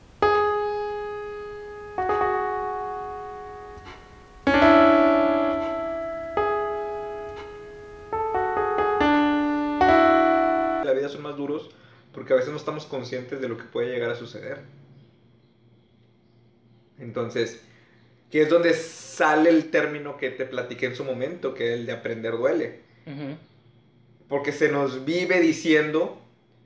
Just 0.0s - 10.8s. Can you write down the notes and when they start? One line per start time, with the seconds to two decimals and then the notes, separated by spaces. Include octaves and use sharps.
0.22 G#4
1.98 F#4
2.09 G#4
2.21 F#4
4.47 C#4
4.54 D4
4.62 E4
6.37 G#4
8.13 A4
8.34 F#4
8.57 G#4
8.78 G#4
9.00 D4
9.81 F#4
9.88 E4